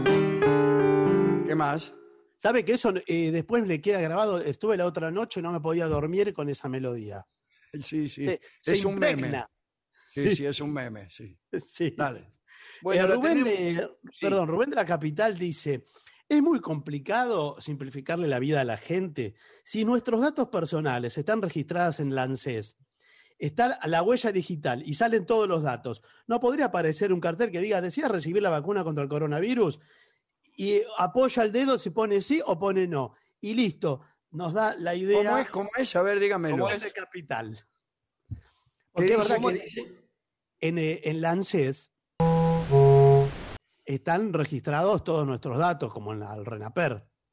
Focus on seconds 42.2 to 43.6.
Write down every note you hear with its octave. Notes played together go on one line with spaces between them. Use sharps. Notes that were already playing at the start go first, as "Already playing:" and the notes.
Already playing: E3
C#3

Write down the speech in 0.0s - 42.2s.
¿Qué más? ¿Sabe que eso eh, después le queda grabado? Estuve la otra noche, no me podía dormir con esa melodía. Sí, sí. Se- es se un meme. impregna. Sí, sí, es un meme, sí. Sí. Dale. Bueno, Eh, Rubén, tenemos- de, perdón, Rubén de la Capital dice, es muy complicado simplificarle la vida a la gente. Si nuestros datos personales están registrados en la ANSES, está la huella digital y salen todos los datos, ¿no podría aparecer un cartel que diga, ¿decías recibir la vacuna contra el coronavirus? Y apoya el dedo si pone sí o pone no. Y listo, nos da la idea ¿Cómo es? ¿Cómo es? A ver, dígamelo. como es de Capital. ¿Qué Porque es verdad ¿Cómo que en, eh, en la ANSES